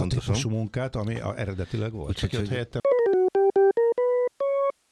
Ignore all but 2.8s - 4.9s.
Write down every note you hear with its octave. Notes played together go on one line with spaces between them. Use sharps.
C#5
B4
A#4
G4
F#4
G4
G4
A#4
B4
C#5